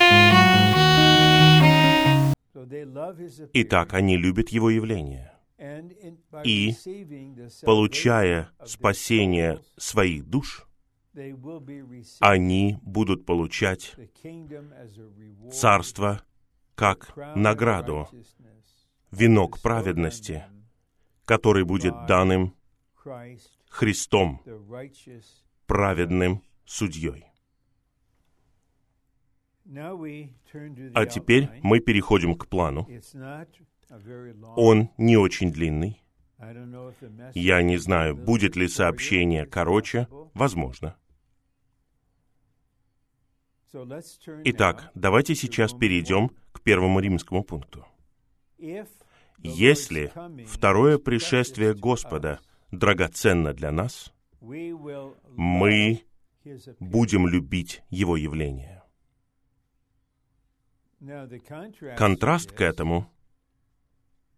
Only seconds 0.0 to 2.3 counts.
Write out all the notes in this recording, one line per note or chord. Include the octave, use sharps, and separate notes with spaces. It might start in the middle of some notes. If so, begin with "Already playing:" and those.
Already playing: F4
G#2
F#3 F#4
G#2
D#2 F#4
D#4
D#2
D#3
C#4 D#4
C#4
C#3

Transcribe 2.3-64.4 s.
Итак, они любят Его явление. И, получая спасение своих душ, они будут получать царство как награду, венок праведности, который будет дан им Христом, праведным судьей. А теперь мы переходим к плану. Он не очень длинный. Я не знаю, будет ли сообщение короче. Возможно. Итак, давайте сейчас перейдем к первому римскому пункту. Если второе пришествие Господа драгоценно для нас, мы будем любить Его явление. Контраст к этому—